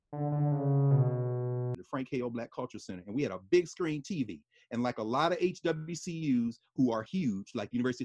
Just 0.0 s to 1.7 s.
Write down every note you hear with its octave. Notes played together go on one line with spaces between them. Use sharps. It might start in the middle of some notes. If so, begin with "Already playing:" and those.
D3
D3
C#3
B2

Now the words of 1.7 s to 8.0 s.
the Frank Hale Black Culture Center, and we had a big screen TV. And like a lot of HWCUs who are huge, like University